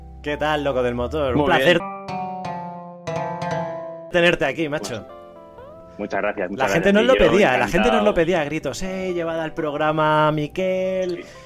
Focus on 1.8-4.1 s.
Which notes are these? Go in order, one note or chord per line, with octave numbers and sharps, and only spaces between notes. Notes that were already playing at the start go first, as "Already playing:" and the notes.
Already playing: G3
F#3
F3
E3
F3
F3
E3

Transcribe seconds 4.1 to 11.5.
tenerte aquí, macho. Muchas gracias. La gente gracias. nos lo pedía, la gente nos lo pedía a gritos. Eh, llevad al programa Miquel,